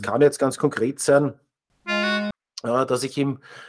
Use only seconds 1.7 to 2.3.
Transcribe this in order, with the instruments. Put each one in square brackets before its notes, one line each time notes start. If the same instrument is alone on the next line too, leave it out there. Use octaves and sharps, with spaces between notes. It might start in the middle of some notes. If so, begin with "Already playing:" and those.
[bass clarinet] G#3 [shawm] F4
[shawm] F#4